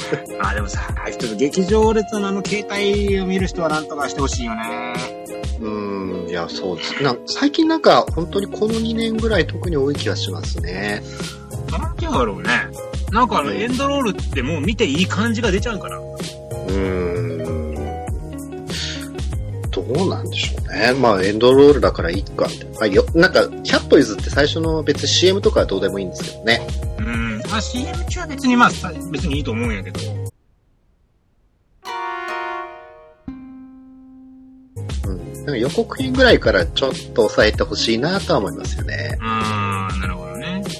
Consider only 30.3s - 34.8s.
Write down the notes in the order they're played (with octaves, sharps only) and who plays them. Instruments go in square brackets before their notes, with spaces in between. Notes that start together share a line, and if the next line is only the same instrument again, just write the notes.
[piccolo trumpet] F4 [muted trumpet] F#4 [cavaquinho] A#4 B5 D6
[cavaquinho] A#4 D#5
[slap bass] C4